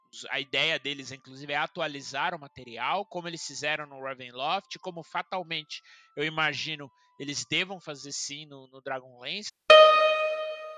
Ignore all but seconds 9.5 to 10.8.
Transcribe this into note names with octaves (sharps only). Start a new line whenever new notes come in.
D#5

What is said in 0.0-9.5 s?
A ideia deles, inclusive, é atualizar o material, como eles fizeram no Ravenloft, como fatalmente eu imagino eles devam fazer sim no, no Dragonlance.